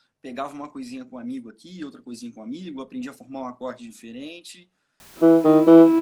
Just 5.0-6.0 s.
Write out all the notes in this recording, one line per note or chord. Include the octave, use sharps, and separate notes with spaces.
E3 E4
D#3
E3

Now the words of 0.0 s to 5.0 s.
Pegava uma coisinha com um amigo aqui, outra coisinha com um amigo, aprendi a formar um acorde diferente.